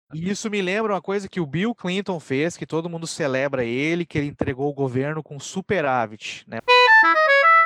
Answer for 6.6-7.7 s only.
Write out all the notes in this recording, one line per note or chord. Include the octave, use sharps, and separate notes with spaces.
B4
A5
E4
D#5
C#5
E5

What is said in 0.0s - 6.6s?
E isso me lembra uma coisa que o Bill Clinton fez, que todo mundo celebra ele, que ele entregou o governo com superávit, né?